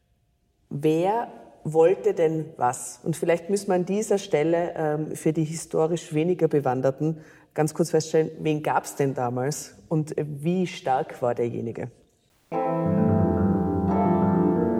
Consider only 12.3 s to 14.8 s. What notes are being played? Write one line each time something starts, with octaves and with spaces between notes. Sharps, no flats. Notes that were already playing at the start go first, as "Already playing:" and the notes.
E3 A3 C4 E4
G2
A2
G2
F2
G2
G2
G2 A#3 E4 A4 D5
F2
G2
F2
G2
A#2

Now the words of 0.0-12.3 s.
Wer wollte denn was? Und vielleicht müssen wir an dieser Stelle ähm, für die historisch weniger Bewanderten ganz kurz feststellen, wen gab es denn damals und wie stark war derjenige?